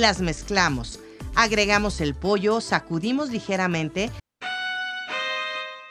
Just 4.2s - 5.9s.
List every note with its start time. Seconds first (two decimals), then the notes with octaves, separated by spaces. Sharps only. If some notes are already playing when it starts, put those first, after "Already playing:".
4.42 F#5
5.09 C5 D#5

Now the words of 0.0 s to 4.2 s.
las mezclamos. Agregamos el pollo, sacudimos ligeramente